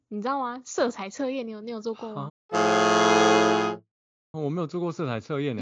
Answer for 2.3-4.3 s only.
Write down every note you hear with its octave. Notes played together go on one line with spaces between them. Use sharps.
A2 F3 G#4